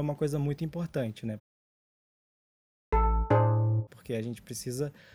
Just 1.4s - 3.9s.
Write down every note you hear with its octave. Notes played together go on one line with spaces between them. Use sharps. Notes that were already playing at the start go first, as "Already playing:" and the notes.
A1 A4
A2 D4 G#4 C5